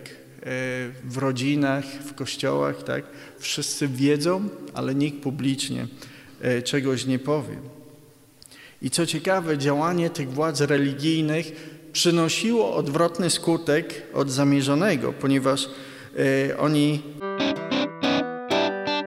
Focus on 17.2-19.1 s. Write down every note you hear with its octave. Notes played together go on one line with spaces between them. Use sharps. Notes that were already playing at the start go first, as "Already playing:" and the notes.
Already playing: G3
C#4 D#4
E3
C4 D4
B3 C#4 D#4
G3 D4 E4
D4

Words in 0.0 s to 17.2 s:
e, w rodzinach, w kościołach, tak? Wszyscy wiedzą, ale nikt publicznie e, czegoś nie powie. I co ciekawe, działanie tych władz religijnych przynosiło odwrotny skutek od zamierzonego, ponieważ oni